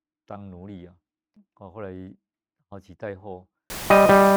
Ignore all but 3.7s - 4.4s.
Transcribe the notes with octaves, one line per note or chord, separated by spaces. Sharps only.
G3 D#5
G3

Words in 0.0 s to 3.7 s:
当奴隶啊。哦，后来好几代后，